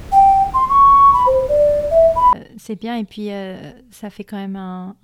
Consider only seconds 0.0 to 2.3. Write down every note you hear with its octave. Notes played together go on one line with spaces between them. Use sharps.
G5
C6
C#6
B5
C5
D5
E5
B5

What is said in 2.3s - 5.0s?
c'est bien. Et puis, ça fait quand même un,